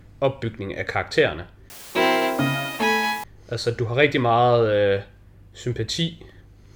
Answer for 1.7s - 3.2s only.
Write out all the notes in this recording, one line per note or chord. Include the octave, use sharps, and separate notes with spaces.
F#3 C4 E4 A#4
C#3 D#5
A3 G#5 B5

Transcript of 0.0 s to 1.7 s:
opbygning af karaktererne.